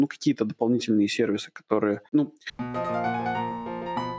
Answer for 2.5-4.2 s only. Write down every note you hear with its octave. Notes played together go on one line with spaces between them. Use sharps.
B2
F3 D#5
A#2 D#5
F5
A#2 F#5
G#5
F3
F#5
A#2 A#5
A#2
F3
F3 A#5
B2 B5